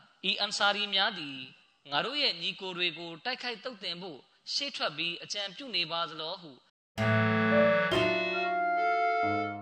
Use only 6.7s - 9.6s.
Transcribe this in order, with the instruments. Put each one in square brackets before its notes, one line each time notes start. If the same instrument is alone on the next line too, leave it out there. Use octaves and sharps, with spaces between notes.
[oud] A2 [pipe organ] E3 F#3
[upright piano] D5
[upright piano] F#3 E5 G7 [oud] D4 D#4 F4 [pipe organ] F#4
[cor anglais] F5
[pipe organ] A4
[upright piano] G#2